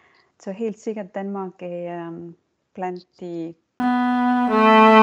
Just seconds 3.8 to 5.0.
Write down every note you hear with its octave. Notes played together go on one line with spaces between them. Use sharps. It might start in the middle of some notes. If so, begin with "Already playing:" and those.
Already playing: B3
A3